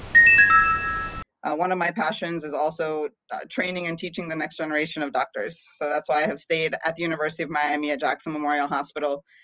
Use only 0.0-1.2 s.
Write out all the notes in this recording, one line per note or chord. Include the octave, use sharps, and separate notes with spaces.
A#6
E7
G#6
E6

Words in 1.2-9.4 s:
Uh, one of my passions is also uh, training and teaching the next generation of doctors. So that's why I have stayed at the University of Miami at Jackson Memorial Hospital